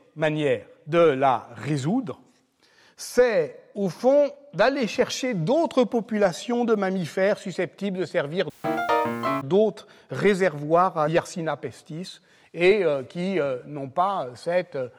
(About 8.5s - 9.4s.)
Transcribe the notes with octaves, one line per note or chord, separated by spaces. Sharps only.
D#3 A#3 E4
F5
D#4 A#4 D5 D#5 F5 A#5
A#2
C#3 E5 C6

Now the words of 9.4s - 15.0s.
d'autres réservoirs à Yersinia pestis et euh, qui euh, n'ont pas cette